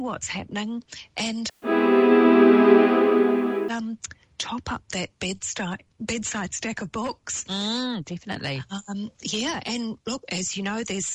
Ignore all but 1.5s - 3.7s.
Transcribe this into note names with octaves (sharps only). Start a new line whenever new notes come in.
G#3 B3 C4 E4 G4 G#4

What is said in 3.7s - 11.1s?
um, top up that bedside, bedside stack of books. Mm, definitely. Um, yeah, and look, as you know, there's